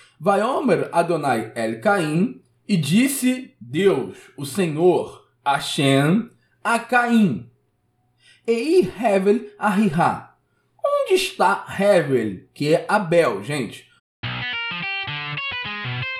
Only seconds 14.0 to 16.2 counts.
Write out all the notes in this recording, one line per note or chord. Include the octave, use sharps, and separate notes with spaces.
B1
B3
A#4
F3
G4
D3
C#5
B4
G#3
B2
C5